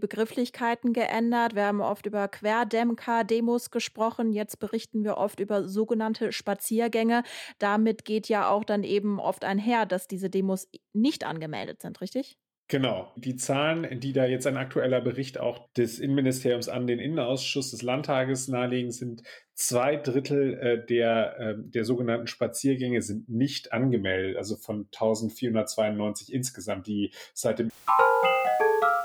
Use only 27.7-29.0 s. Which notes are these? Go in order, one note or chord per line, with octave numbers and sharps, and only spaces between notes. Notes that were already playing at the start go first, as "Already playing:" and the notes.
G5 A5 B5 C6 D6 E6
A#4 C5 G#5 A5 B5 F6
C5 G5 D#6 C7 E7 F#7
D#5 F#5
G#4 A4 A5 G#6
F5 D6 E6 F6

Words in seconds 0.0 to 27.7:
Begrifflichkeiten geändert. Wir haben oft über Querdemker-Demos gesprochen. Jetzt berichten wir oft über sogenannte Spaziergänge. Damit geht ja auch dann eben oft einher, dass diese Demos nicht angemeldet sind, richtig? Genau. Die Zahlen, die da jetzt ein aktueller Bericht auch des Innenministeriums an den Innenausschuss des Landtages nahelegen, sind zwei Drittel äh, der, äh, der sogenannten Spaziergänge sind nicht angemeldet, also von 1492 insgesamt, die seit dem